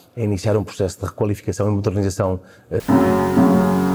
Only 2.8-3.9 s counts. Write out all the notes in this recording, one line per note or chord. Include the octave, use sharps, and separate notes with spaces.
F#2 C#3 F#3
F#2 C#3 F#3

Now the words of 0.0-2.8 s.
a iniciar um processo de requalificação e modernização